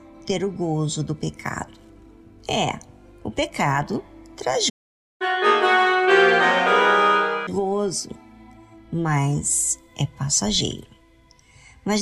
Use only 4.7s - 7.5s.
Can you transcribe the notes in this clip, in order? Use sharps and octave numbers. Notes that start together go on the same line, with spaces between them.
F4 F#4
A3 A#3 D#4 G#4
F#4
F3 A#3 G4
C3 F#3 D#5
E3 G3 G#4 A#4 B4 D#5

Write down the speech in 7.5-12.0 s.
gozo, mas é passageiro. Mas